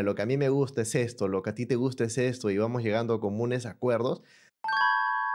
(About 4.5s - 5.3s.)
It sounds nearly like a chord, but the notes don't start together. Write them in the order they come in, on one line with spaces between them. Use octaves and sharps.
A5 G6 C#6 G#6 B5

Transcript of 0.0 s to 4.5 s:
lo que a mí me gusta es esto, lo que a ti te gusta es esto y vamos llegando a comunes acuerdos,